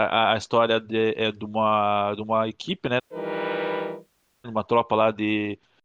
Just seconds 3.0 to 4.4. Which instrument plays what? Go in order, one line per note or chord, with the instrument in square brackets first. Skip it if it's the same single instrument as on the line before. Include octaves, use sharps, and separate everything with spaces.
[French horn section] E3 F3 G3 D#4 A#4 B4